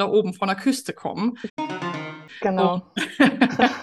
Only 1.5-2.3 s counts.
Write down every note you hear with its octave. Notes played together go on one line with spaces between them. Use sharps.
D#4
F#3
F3
D#3